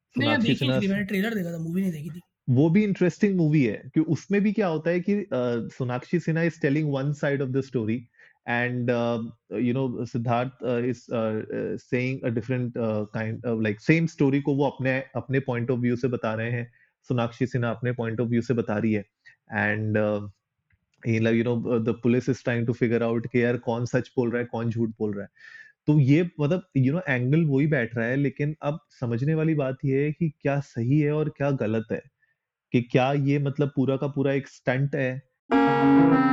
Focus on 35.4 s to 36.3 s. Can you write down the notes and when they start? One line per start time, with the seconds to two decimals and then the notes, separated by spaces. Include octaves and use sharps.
35.51 A#3 C#4
35.66 C#3
35.82 C#3
35.96 E3
36.11 C#3 C4